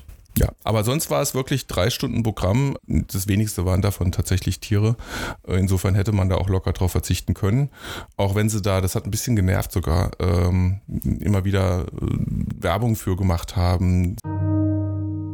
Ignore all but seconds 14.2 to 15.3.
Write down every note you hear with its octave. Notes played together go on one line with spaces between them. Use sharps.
G2 D#3 D#4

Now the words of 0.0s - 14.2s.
ja, aber sonst war es wirklich drei Stunden Programm. Das wenigste waren davon tatsächlich Tiere. Insofern hätte man da auch locker drauf verzichten können. Auch wenn sie da, das hat ein bisschen genervt sogar, ähm, immer wieder äh, Werbung für gemacht haben.